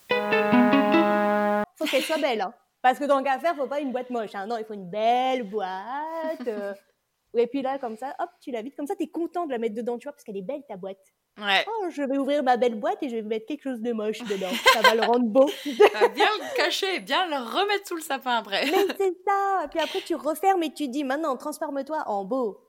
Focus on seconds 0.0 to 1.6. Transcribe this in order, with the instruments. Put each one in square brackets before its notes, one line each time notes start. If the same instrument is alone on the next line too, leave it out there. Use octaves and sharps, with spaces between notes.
[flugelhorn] G#3 [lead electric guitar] B4
[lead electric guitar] A4
B3
C#4
E4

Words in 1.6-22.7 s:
Faut qu'elle soit belle, hein. Parce que dans le faire, faut pas une boîte moche. Hein. Non, il faut une belle boîte. Euh. Et puis là, comme ça, hop, tu la vides. Comme ça, tu es content de la mettre dedans, tu vois, parce qu'elle est belle, ta boîte. Ouais. Oh, je vais ouvrir ma belle boîte et je vais mettre quelque chose de moche dedans. ça va le rendre beau. bien le cacher, bien le remettre sous le sapin après. Mais c'est ça. Puis après, tu refermes et tu dis, maintenant, transforme-toi en beau.